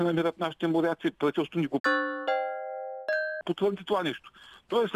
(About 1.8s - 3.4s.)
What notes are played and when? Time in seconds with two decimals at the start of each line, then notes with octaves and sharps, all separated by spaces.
1.84 D4 C5 C#6 E6 F#6 A6
2.27 C5 D#5 G5
3.08 D#5 G6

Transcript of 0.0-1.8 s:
намират нашите моряци? Правителството ни го